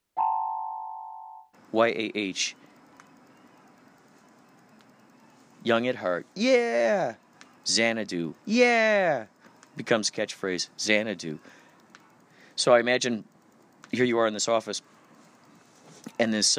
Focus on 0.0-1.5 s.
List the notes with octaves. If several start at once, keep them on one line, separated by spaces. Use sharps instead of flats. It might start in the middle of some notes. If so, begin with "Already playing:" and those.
F#5 G5 A5 A#5 C6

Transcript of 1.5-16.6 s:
Y A H. Young at heart. Yeah. Xanadu. Yeah. Becomes catchphrase. Xanadu. So I imagine here you are in this office, and this.